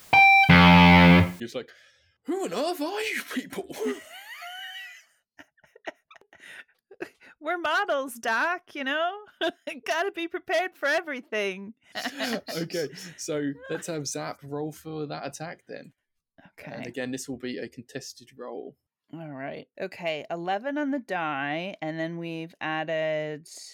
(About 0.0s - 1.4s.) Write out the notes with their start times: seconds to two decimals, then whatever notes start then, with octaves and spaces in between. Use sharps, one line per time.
0.13 G5
0.49 F2